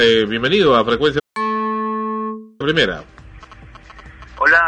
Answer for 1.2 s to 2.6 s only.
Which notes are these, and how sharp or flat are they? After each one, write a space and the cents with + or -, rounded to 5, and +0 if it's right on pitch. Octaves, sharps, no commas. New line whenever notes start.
A3 +0 A4 -20 C#6 -30